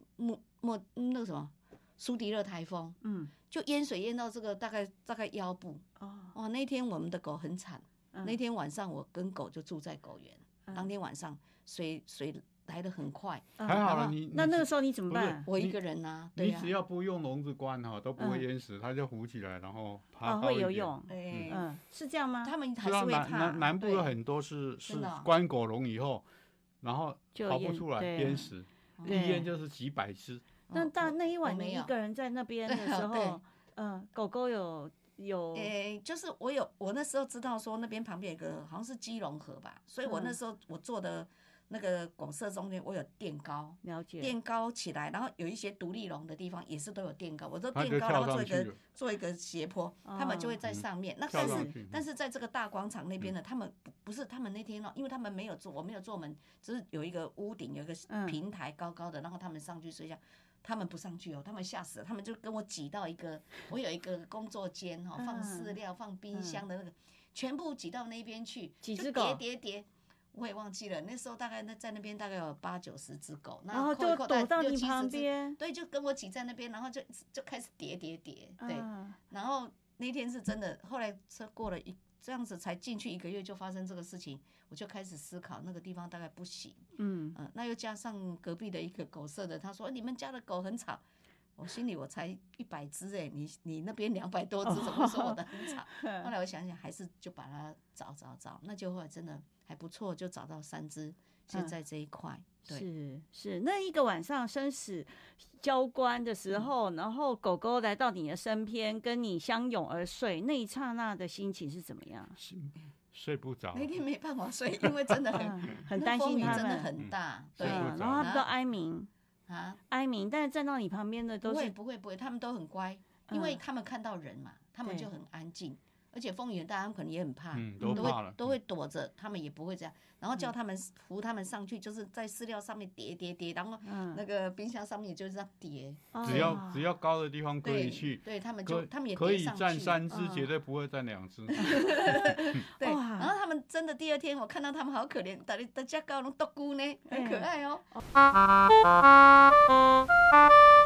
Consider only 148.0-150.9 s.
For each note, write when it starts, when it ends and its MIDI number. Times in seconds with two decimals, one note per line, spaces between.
148.16 148.28 61
148.34 148.44 55
148.47 148.68 55
148.69 148.79 69
148.84 149.01 53
149.02 149.51 61
149.51 149.67 74
149.69 149.99 60
150.09 150.30 77
150.32 150.47 62
150.49 150.82 74